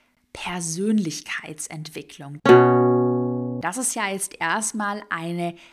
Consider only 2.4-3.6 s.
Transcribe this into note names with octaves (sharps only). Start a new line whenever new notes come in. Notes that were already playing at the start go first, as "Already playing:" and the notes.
B2 C#4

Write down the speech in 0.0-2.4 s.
Persönlichkeitsentwicklung.